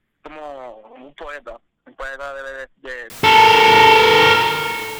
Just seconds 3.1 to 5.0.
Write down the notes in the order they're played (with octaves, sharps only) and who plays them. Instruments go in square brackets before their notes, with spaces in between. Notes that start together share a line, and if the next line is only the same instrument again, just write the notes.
[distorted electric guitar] A4 A#4